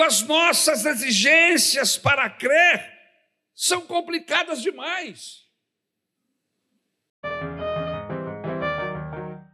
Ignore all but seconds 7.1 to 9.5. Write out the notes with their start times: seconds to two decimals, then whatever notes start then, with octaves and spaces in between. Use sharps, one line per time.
7.24 E1 D5
7.41 E2 C#3
7.59 E1 D#5
7.76 E2 C#3
7.93 G#2
8.09 E3 G3 C4 E4
8.27 G#2
8.44 E3 G3 C4 E4
8.61 D#2 D5
8.78 D#3 F#3
8.95 D#2
9.13 D#3 F#3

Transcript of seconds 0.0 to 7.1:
as nossas exigências para crer são complicadas demais.